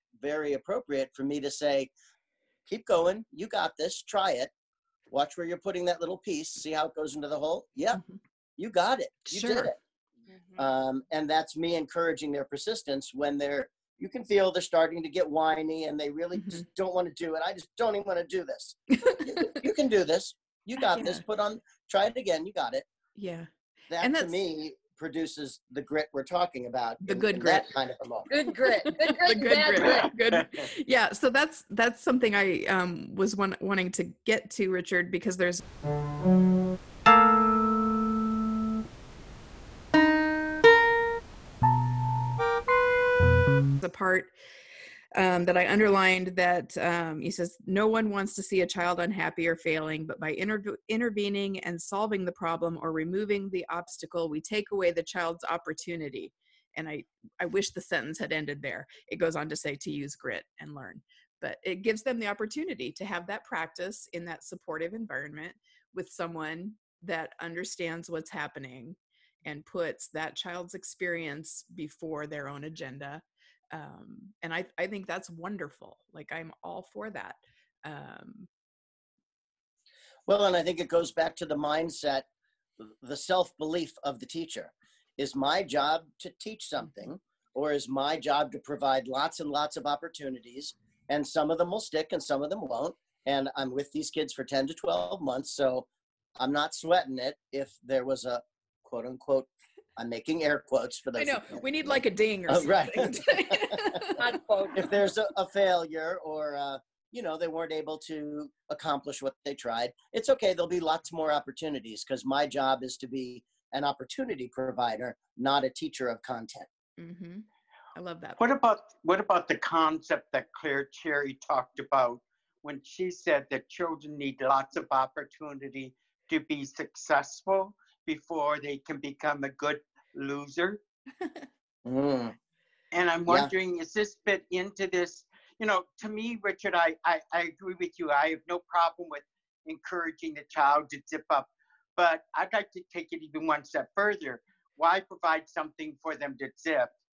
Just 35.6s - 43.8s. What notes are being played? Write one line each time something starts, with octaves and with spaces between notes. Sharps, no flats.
D3
F#3
A3 A#3 F5 A5 E6
D#4
A#4
B2 A5 A#5
A#4 G5 D6
B4 C6 C7
F2 B2
C#3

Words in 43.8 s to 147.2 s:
a part um, that I underlined that um, he says no one wants to see a child unhappy or failing, but by inter- intervening and solving the problem or removing the obstacle, we take away the child's opportunity. And I I wish the sentence had ended there. It goes on to say to use grit and learn. But it gives them the opportunity to have that practice in that supportive environment with someone that understands what's happening and puts that child's experience before their own agenda um, and I, I think that's wonderful like i'm all for that um, Well, and I think it goes back to the mindset, the self belief of the teacher. Is my job to teach something, or is my job to provide lots and lots of opportunities? And some of them will stick and some of them won't. And I'm with these kids for 10 to 12 months. So I'm not sweating it if there was a quote unquote, I'm making air quotes for those. i know. who we need like a ding or Oh, something. Right. If there's a, a failure or uh, you know they weren't able to accomplish what they tried it's okay. There'll be lots more opportunities because my job is to be an opportunity provider not a teacher of content. Mm-hmm. i love that What about what about the concept that Clare Cherry talked about when she said that children need lots of opportunity to be successful before they can become a good loser? Mm. And I'm Yeah. wondering, is this fit into this? You know, to me, Richard, I, I, I agree with you. I have no problem with encouraging the child to zip up, but I'd like to take it even one step further. Why provide something for them to zip?